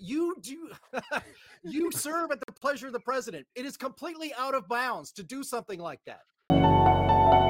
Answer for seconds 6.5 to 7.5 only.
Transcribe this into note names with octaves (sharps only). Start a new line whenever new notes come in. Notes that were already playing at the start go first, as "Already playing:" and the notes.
Already playing: F#1 F#2 E3 C#4 F#5
A5
F#5
A5
E5
F#5